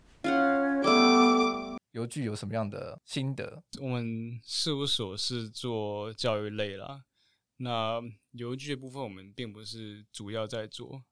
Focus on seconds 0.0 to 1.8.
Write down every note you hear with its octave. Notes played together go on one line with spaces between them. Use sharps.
C#4 F4 F5 F#5
G3 A3 B3 A4 D6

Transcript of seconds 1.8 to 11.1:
游具有什么样的心得？我们事务所是做教育类啦，那游具的部分我们并不是主要在做。